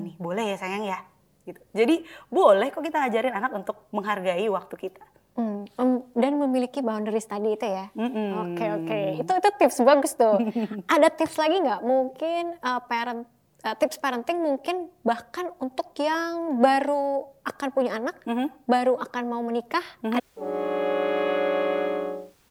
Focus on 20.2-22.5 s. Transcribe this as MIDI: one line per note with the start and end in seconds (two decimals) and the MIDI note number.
20.39 22.26 44
20.39 22.26 54
20.39 22.26 62
20.39 22.26 68
20.39 22.26 73